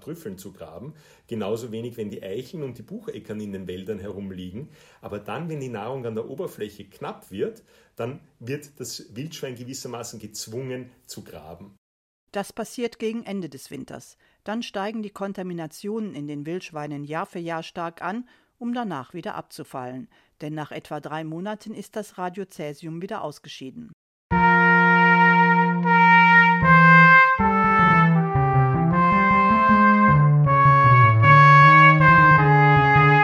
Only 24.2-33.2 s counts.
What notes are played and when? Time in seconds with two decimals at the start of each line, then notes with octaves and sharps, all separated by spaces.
24.32 F3 A#4
25.85 A#4
26.63 E3 C5
27.40 G3 A4
27.65 G3
27.79 F3
27.90 E3
28.16 G4
28.35 C#3
28.54 C3
28.74 E3
28.93 F3 C5
29.12 G3
29.31 G3
29.51 A3
29.69 G#3
30.08 D3
30.46 C#3 C#5
30.65 C#3
30.84 B2
31.04 A2
31.23 D3 C#5
31.62 D#3
32.00 D#3 C5
32.09 E3
32.18 D#3
32.31 D#3
32.38 D3 G#4
32.77 C#3
32.96 D3